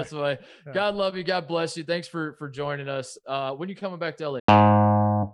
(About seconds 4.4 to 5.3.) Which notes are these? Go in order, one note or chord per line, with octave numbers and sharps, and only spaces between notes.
G#2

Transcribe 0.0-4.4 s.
its way. Yeah. God love you. God bless you. Thanks for for joining us. Uh, when you coming back to LA?